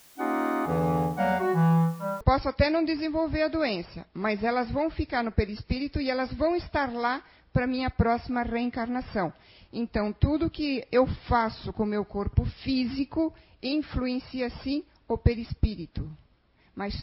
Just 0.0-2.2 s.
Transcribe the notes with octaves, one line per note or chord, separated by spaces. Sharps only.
A#3 C#4 D#4 F4 G4 F#5
E2 G2 D3 E3
E2 F#3 G3 A#3 F5 F#5
F#4
E3
G3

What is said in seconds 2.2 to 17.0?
posso até não desenvolver a doença, mas elas vão ficar no perispírito e elas vão estar lá para minha próxima reencarnação. Então, tudo que eu faço com o meu corpo físico influencia sim o perispírito. Mas